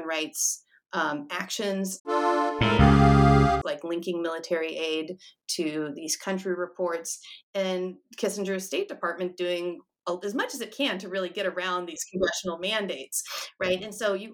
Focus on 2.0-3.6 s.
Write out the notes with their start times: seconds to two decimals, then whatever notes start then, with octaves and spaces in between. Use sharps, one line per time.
2.07 D4 F4 A4
2.61 A2 G#3 A4 A#4
2.79 C#2 G4 G#4 F5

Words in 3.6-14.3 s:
like linking military aid to these country reports and Kissinger's State Department doing as much as it can to really get around these congressional mandates, right? And so you